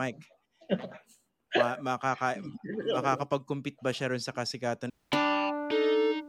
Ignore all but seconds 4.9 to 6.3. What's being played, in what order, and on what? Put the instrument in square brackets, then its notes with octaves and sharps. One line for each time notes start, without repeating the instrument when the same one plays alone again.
[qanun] D4 [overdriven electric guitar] G5 B5
[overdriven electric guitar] D#4 [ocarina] A4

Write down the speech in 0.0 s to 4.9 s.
Mike, ma- makaka makakapag-compete ba siya ron sa kasikatan